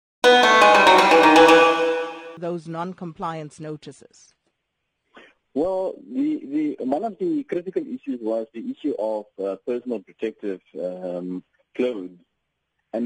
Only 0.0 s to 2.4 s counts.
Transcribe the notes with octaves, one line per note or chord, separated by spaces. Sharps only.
B3
A3
G#3
G3
F#3
G3
E3
D#3
E3
E3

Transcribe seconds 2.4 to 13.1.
those non-compliance notices. Well, the, the, one of the critical issues was the issue of uh, personal protective um, clothes. And